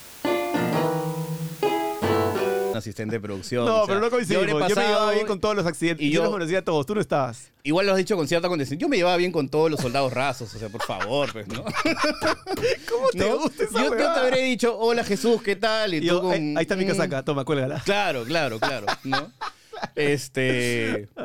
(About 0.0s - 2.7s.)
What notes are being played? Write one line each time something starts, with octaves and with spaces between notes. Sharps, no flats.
D4 F4 D5
B2 F3 A#3 D4
D#3 E3 A#4 B4
E4 G#4
G2 A#2 D3 A3 B3 E4
G3 F#4 A#4 B4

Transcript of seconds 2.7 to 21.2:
asistente de producción. no, o sea, pero no coincidimos. Yo, me llevaba bien con todos los accidentes. y Y yo yo- los conocía a todos. Tú no estabas. Igual lo has dicho con cierta condescendencia. Yo me llevaba bien con todos los soldados rasos, o sea, por favor, pues, ¿no? ¿Cómo te ¿No? gusta esa yo, yo te habré dicho, hola Jesús, ¿qué tal? Y, Y tú yo, con, "Eh, ahí está mi casaca, toma, cuélgala. Claro, claro, claro, ¿no? Este,